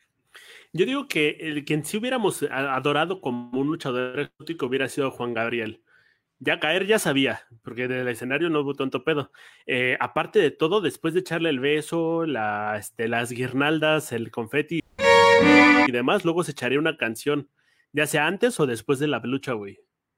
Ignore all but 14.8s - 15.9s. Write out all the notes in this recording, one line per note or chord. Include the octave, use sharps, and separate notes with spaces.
A#4 C#5
B3 D4